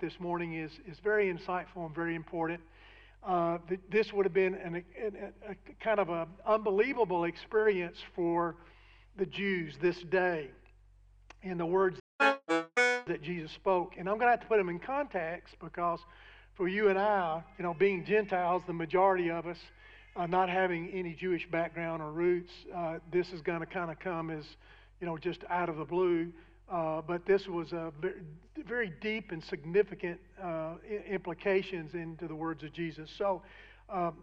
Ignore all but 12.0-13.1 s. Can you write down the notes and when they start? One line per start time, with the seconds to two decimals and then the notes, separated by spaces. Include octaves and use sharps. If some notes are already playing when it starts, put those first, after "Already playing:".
12.20 A3 C#4
12.49 E3
12.76 B3